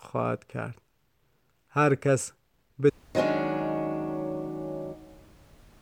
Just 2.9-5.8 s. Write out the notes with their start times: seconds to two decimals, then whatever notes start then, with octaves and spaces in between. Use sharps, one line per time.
3.15 D#3 F#3 G#3 C#4 D4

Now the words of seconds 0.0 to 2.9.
خواهد کرد. هر کس به